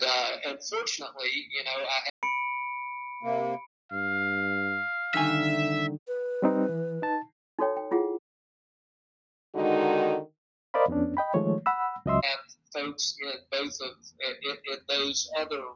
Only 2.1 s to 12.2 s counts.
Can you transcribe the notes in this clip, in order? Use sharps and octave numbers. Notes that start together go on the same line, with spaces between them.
B5 C#7 D7
C3 A#3
G2 F5
C2 D3 D#3 E5 G#5
B4
G3 C4 D#4
E3
D#4 A5
D#4 F#4 A4 C#5 G5
G5
E4 F4 G#4 F#5
D3 D#3 G#3 D#4 F#4
A#4 C5 D5 D#5 F5 B5
F2 B3 C#4 D4
D#5 G5 B5
D#3 F3 G#3 A3 C#5
F#5 B5 E6
C#2 F#3 D#5 E5 C6 E6